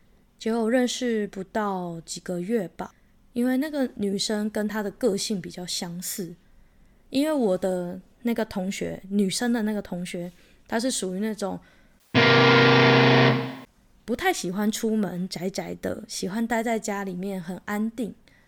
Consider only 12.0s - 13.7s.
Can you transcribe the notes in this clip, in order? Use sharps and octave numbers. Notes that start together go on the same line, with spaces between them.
C3 A#3